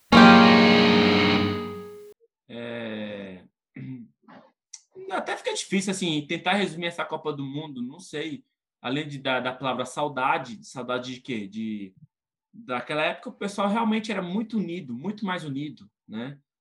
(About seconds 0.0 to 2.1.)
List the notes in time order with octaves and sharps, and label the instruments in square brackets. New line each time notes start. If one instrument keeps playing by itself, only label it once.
[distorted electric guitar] G2 D#4 [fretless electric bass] F#3 A#3 [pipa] C#4 F4 G4 [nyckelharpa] G#4